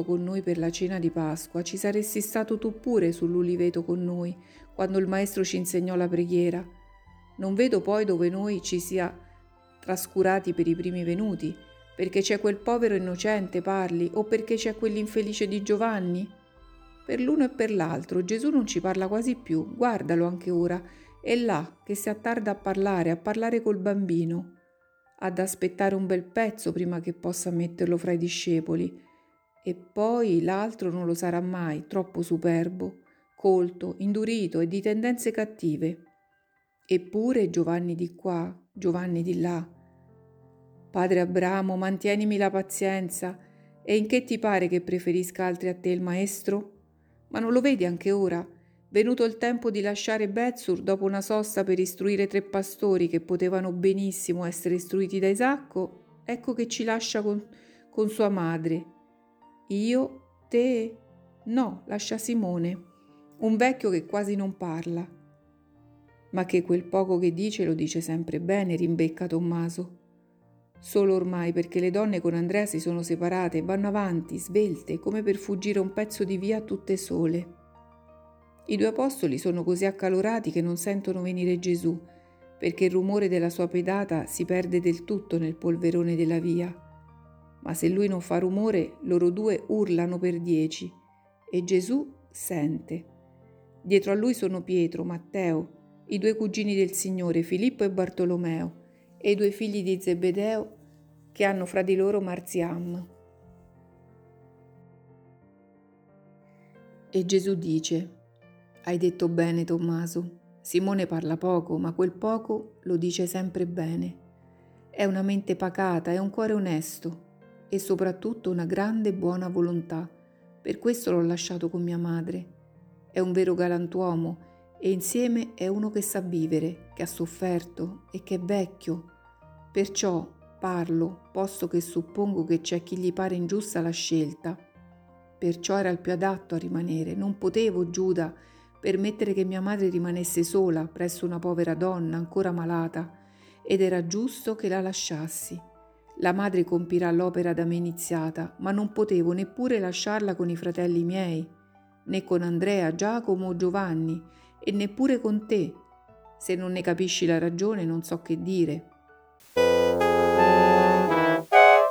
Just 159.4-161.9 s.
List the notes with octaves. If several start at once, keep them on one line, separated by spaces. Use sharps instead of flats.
F2 B4
G#4
F#3 A5
D#2 E3 E4
G#4 C5 D5 E5 F#5